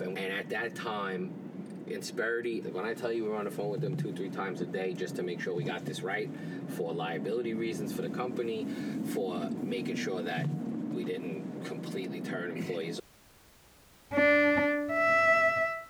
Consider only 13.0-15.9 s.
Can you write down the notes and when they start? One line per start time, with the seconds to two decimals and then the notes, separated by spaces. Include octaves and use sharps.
14.14 D4
14.93 E5